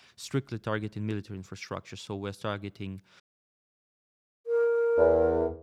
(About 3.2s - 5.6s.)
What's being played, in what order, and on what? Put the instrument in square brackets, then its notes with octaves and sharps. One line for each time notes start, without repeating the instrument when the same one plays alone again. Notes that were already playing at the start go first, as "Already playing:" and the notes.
[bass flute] A#4
[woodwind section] E2